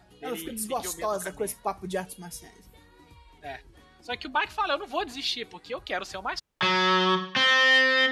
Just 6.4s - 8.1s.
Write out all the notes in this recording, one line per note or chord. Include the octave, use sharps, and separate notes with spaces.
F#3
C4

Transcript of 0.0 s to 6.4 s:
Ela fica desgostosa com esse papo de artes marciais. É. Só que o Bach fala, eu não vou desistir, porque eu quero ser o mais